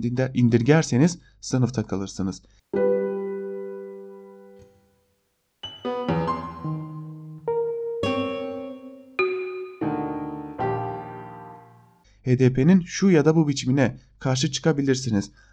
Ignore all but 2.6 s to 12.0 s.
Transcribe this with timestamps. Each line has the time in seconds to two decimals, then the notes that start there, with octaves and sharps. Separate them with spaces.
2.73 G3 B4
5.63 F#7
5.85 B3
6.09 E2
6.28 C6
6.64 D#3
7.48 A#4
8.03 C4 C#5
9.19 F#4
9.81 D2 D#3
10.58 A#1 D#2 G4